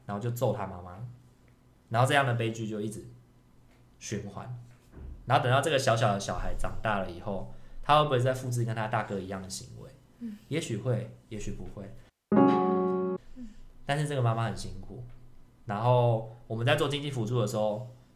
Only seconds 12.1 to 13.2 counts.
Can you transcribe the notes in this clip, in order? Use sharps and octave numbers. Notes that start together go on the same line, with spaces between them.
G#3
F#3 C#4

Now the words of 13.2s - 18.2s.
嗯，但是这个妈妈很辛苦。然后我们在做经济辅助的时候，